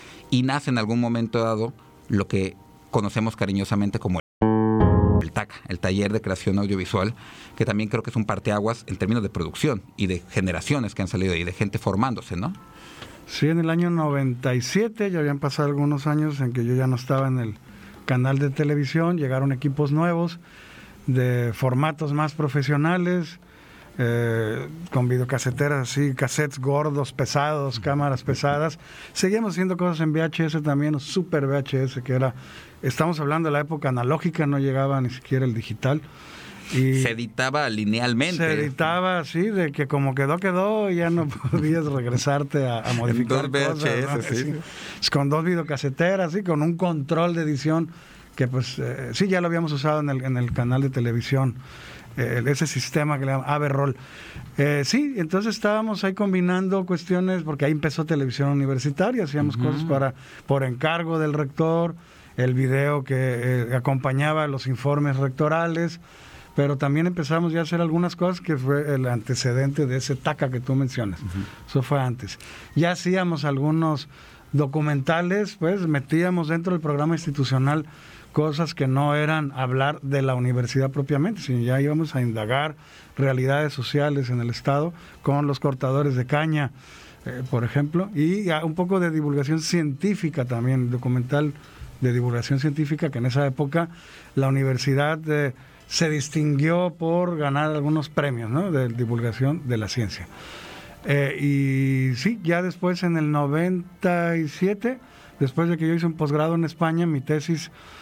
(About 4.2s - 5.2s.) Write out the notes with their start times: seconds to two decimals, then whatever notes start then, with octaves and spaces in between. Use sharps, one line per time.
4.42 A2
4.80 B1 F2 G#2 G#3